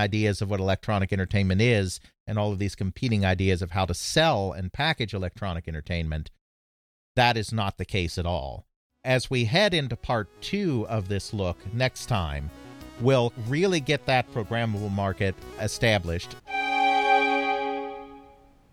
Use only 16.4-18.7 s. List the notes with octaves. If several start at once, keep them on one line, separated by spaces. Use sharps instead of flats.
C#4 G#4 G5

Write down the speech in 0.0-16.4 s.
ideas of what electronic entertainment is, and all of these competing ideas of how to sell and package electronic entertainment, that is not the case at all. As we head into part two of this look next time, we'll really get that programmable market established,